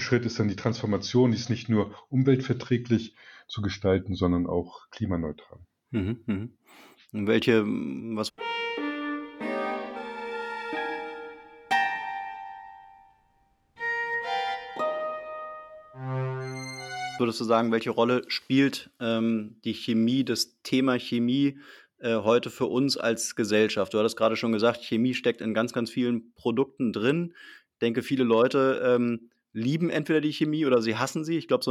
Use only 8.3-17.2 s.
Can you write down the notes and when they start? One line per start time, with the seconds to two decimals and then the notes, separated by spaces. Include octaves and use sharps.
8.40 A#4
8.80 D4
9.41 A3 B3 D#4 G4 C#5
9.96 A#4 A5
10.73 D#4 G5 G#5
11.71 G5 A5 A#5
13.77 A#4
14.22 B4 F5 G5 A6
14.76 D#5 A#5
15.93 C3
16.39 C7
16.77 F#5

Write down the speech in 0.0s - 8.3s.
Schritt ist dann die Transformation, ist nicht nur umweltverträglich zu gestalten, sondern auch klimaneutral. Mhm, mh. Welche, was